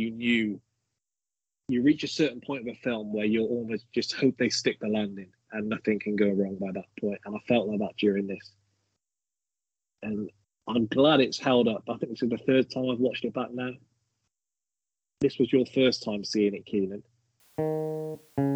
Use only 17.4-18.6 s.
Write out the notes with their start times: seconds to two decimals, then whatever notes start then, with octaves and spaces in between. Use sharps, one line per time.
17.58 D#3
18.38 C#3